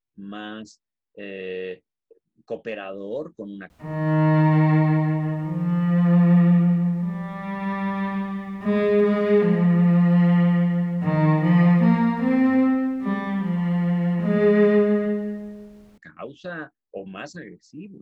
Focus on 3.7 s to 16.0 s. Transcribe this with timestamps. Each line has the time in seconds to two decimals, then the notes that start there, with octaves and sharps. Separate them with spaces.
3.83 D#3
5.44 F3
7.03 G3
8.62 G#3
9.03 G#3
9.42 F3
11.03 D#3
11.42 F3
11.82 A#3
12.22 C4
13.02 G3
13.42 F3
14.22 G#3